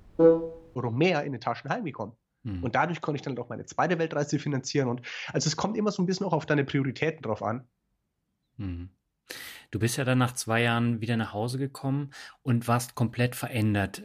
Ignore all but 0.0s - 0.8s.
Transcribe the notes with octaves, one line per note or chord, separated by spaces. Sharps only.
E3